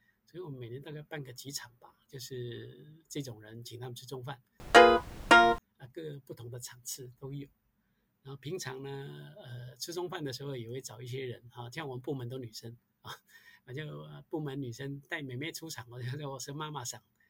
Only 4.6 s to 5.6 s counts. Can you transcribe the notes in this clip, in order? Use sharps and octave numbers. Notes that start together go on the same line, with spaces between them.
A#3 F4 G#4 B4
A#3 F4 A#4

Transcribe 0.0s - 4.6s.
所以我们每年大概办个几场吧，就是这种人请他们吃中饭，